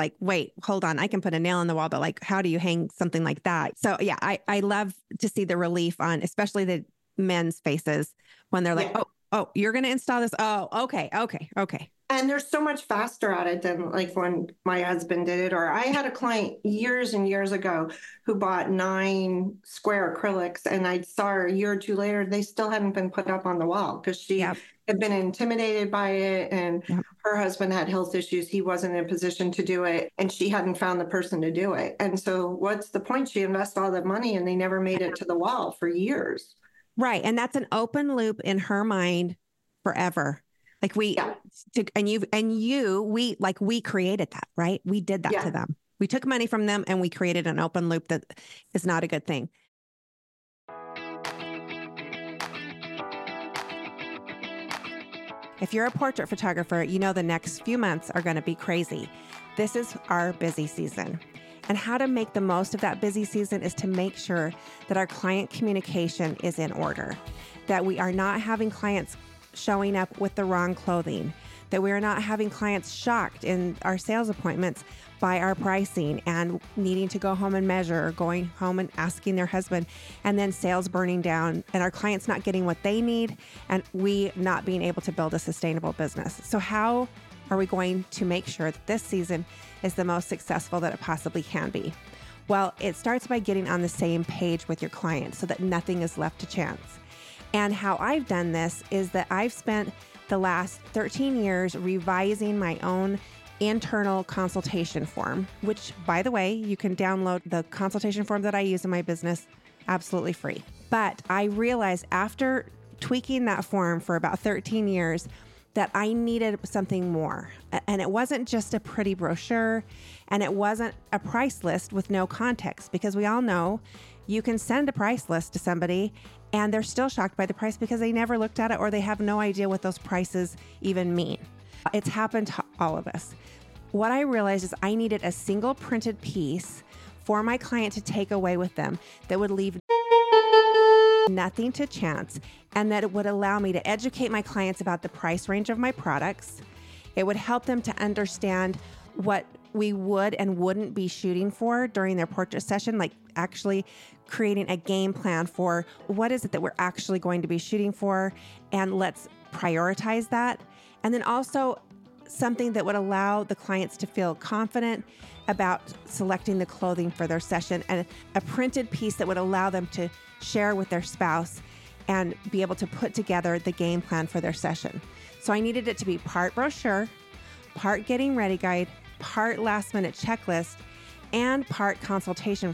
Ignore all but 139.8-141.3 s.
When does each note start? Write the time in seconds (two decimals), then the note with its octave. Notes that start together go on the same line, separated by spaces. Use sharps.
139.90 A#4
140.11 A#4
140.32 A4
140.53 A4
140.75 A4